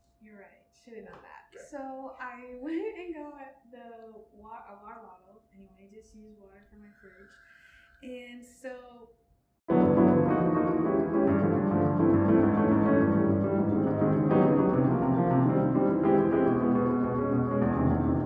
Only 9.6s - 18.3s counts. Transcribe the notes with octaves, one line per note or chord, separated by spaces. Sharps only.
D3 F#3 B3 E4
G2
D3 F#3 B3 E4
F3
A#3 D#4 F#4
F3
A#3 D#4 F#4
E3
G#3 C#4 E4 G4
E3
G#3 C#4 E4 G4
G2
D3 F3 A3
G2
D3 F3 A3
G2
E3 A3 C4 E4
G2
E3 A3 C4 E4
G#2
E3 A3 C#4
G#2
E3 A3 C#4
G2
E3 G3
G2
E3 G3
G#2
D#3 G#3 C4
G#2
D#3 G#3 C4
C#3
F#3 B3 D#4 G4
C#3
F#3 B3 D#4 G4
C3
F3 A#3
C3
F3 A#3
C3
D#3 G3 C4
C3
D#3 G3 C4
E3
G#3 C4 E4 G4
E3
G#3 C4 E4 G4
B2
G#3 B3
B2
G#3 B3
B2
G#3 C#4
B2
G#3 C#4
E2
C3 D#3
E2
C3 D#3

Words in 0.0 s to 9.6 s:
You're right. Should have done that. Okay. So I went and got the water, a water bottle. Anyway, just use water for my fridge. And so